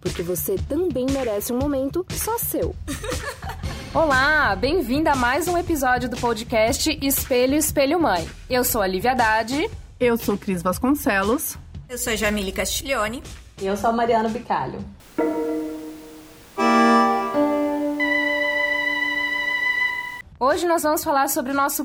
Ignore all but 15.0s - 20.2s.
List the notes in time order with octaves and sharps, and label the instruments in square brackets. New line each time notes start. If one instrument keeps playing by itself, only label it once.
[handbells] D#4 A#4 E5
[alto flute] A#3 [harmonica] E4 D5 D6 [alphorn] G4
[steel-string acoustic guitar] D4
[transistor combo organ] B5